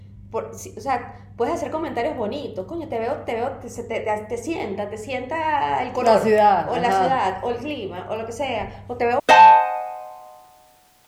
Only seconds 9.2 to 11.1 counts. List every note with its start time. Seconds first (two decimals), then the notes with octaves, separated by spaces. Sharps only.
9.29 C5 D#5 F#5 G#5 A5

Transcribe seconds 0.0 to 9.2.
por, o sea, puedes hacer comentarios bonitos, coño, te veo, te veo, te, te, te- te sienta, te sienta el color. La ciudad, O la ciudad, o el clima, o lo que sea, o te veo